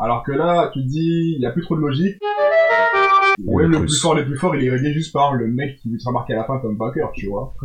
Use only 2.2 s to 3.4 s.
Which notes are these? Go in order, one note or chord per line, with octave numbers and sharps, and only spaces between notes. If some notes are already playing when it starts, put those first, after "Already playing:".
G#4
D5
E5
A#4
G4
D6
G4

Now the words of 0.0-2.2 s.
Alors que là, tu te dis, il y a plus trop de logique.